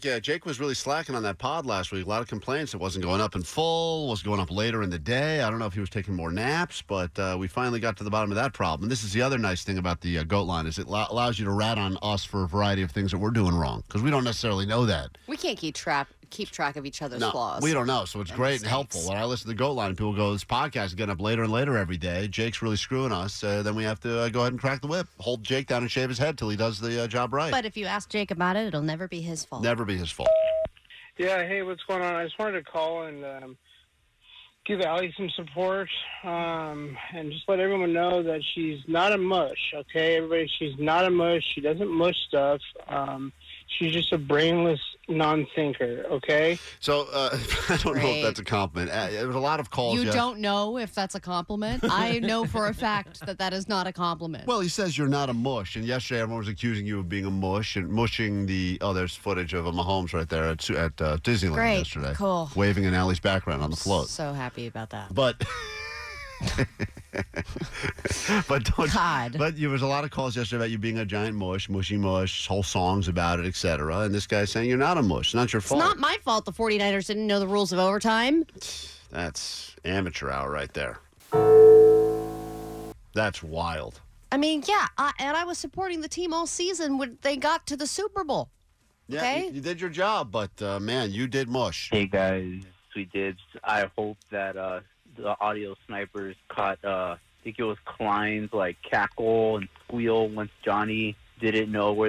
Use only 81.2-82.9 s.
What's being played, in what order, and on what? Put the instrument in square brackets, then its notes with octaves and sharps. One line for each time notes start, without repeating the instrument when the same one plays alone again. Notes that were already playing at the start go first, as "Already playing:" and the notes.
[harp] A1 A#3 A4 F#5 A#5 E6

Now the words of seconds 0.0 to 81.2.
Yeah, Jake was really slacking on that pod last week. A lot of complaints. It wasn't going up in full. Was going up later in the day. I don't know if he was taking more naps, but uh, we finally got to the bottom of that problem. This is the other nice thing about the uh, goat line is it lo- allows you to rat on us for a variety of things that we're doing wrong because we don't necessarily know that. We can't keep track keep track of each other's No, flaws. we don't know, so it's great and helpful. When I listen to the Goat Line, people go, "This podcast is getting up later and later every day. Jake's really screwing us." Uh, then we have to uh, go ahead and crack the whip, hold Jake down, and shave his head till he does the uh, job right. But if you ask Jake about it, it'll never be his fault. Never be his fault. Yeah, hey, what's going on? I just wanted to call and um, give Allie some support um, and just let everyone know that she's not a mush, okay? Everybody, she's not a mush. She doesn't mush stuff. Um, she's just a brainless non-thinker, okay? So uh, I don't know if that's a compliment. Uh, there was a lot of calls. You yes- don't know if that's a compliment. I know for a fact that that is not a compliment. Well, he says you're not a mush, and yesterday everyone was accusing you of being a mush and mushing the. Oh, there's footage of a Mahomes right there at at uh, Disneyland Great. yesterday, Cool. waving in Allie's background on the float. so happy about that. But but don't, God. but there was a lot of calls yesterday about you being a giant mush, mushy mush, whole songs about it, etc. And this guy's saying you're not a mush. It's not your It's fault. not my fault the 49ers didn't know the rules of overtime. That's amateur hour right there.